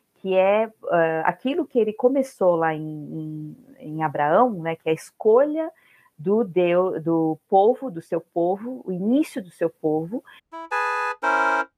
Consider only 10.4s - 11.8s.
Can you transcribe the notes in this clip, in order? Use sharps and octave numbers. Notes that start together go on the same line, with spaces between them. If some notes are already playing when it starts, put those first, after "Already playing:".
E4
G#4 B4 G#5 A5
C#4 E4 A#4 C5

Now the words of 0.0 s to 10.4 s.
que é uh, aquilo que ele começou lá em, em, em, Abraão, né, que é a escolha do, Deus, do povo, do seu povo, o início do seu povo.